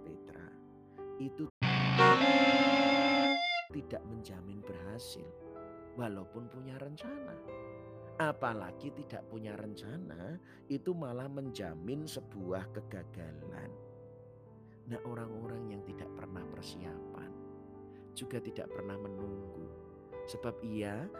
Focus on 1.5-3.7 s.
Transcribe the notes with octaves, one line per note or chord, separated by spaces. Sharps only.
C3 F#3
C4 D4 F#4 A#4
C#4 F5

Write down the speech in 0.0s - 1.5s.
Petra. Itu